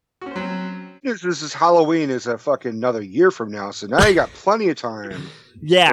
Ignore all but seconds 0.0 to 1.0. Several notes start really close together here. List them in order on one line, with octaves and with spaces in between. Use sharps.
F#4 C#4 C5 F#3 C4